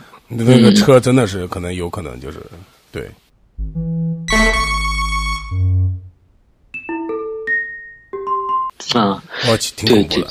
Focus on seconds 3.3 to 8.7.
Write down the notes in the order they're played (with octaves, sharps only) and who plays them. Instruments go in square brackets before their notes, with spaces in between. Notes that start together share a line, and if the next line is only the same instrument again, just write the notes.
[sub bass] G#1
E3
[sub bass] D#1 [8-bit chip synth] A3 C#6 B6
[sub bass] G#1 [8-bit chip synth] C#6
[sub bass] F#2
[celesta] E7
E4
A4
A#6
G4
C6
C6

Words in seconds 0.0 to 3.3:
你那个车真的是可能有可能就是对，